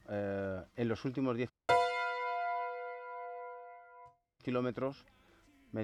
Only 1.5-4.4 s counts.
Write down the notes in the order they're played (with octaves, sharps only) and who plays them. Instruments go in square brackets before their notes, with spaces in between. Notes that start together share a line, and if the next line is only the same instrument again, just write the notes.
[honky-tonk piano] B4 F5